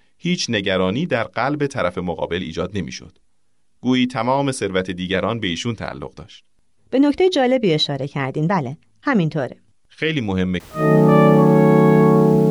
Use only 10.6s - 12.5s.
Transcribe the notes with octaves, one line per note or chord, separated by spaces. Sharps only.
D#3 F#3 A3 C#4 D#5
D5
C#5